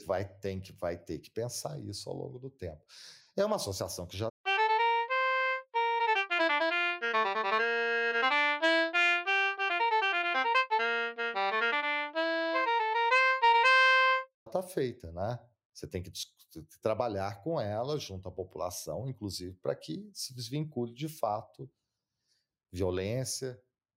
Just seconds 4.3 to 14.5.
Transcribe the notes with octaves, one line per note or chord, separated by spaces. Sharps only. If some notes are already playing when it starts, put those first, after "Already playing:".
G4
A4
A4
A#4
C5
A#4
A#4
A4
G4
F4
E4
D4
E4
F4
A#3
A3
G3
A3
G3
A3
A#3
A#3
C4
D4
E4
F4
G4
G4
F4
A#4
A4
G4
F4
F4
C4
A#4
C5
A4
A#3
A#3
G3
A3
A#3
D4
D4
E4
C5
A#4
A4
A#4
C5
A#4
A#4
C5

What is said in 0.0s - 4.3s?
vai, tem que, vai ter que pensar isso ao longo do tempo. É uma associação que já